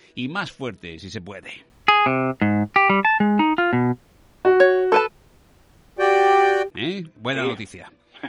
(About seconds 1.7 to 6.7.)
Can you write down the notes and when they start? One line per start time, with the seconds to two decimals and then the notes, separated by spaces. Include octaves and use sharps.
1.88 G#4
2.06 C3
2.41 G#2
2.76 G4
2.89 G3
3.05 A5
3.20 G#3
3.39 D#4
3.58 F4
3.73 B2
4.45 F#4
4.60 C#5
4.92 A4 B4 A5
5.99 F#4 G4 D5 G5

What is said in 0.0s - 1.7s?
y más fuerte, si se puede.